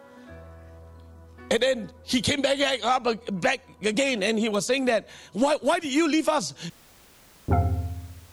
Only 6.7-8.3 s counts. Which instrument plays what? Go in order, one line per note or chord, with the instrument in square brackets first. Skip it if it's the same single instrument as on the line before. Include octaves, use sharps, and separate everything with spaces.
[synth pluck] E2 G2 C3 C4 A4 F5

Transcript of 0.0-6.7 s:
And then he came back, up, back again and he was saying that, why, why did you leave us?